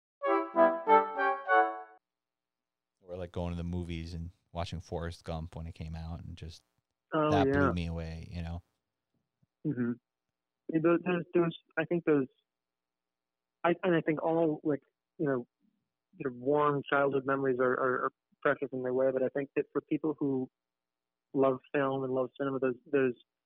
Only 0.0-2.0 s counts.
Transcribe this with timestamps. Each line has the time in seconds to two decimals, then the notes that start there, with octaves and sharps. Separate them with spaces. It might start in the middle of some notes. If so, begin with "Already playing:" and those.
0.24 E4 G4 C#5
0.55 G3 B3 E4
0.86 G3 D4 A4
1.17 C#4 G4 C#5 G5
1.48 E4 A4 C#5 F#5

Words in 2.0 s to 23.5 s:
Or like going to the movies and watching Forrest Gump when it came out, and just Oh that yeah. blew me away. You know. Mm-hmm. Those, those, those, I think those, I and I think all like you know, sort of warm childhood memories are, are, are precious in their way. But I think that for people who love film and love cinema, those those